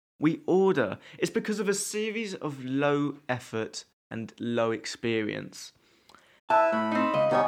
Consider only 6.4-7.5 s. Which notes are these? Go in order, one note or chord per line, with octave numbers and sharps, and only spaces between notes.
E4 B4 E5 A5
A2 B5
C4 D#4
C#2 D#5
B2 G3 B3 D#4 C#5 G#5